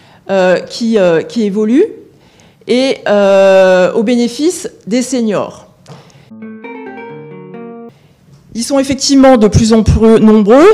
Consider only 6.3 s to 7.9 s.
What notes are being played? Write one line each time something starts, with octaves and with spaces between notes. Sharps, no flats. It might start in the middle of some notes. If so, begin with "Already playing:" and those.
Already playing: A2
A3
C4 A#4
A4
A2 G4
A#4
D3
F#3
A#3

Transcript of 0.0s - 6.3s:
euh, qui, qui évolue, et euh, au bénéfice des seniors.